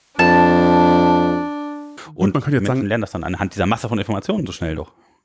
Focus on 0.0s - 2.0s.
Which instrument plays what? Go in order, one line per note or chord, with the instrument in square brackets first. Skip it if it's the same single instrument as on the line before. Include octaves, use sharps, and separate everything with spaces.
[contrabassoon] F2 [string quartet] D4 [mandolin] A5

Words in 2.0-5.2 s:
Und, und man kann jetzt Menschen sagen, lernen das dann anhand dieser Masse von Informationen so schnell doch.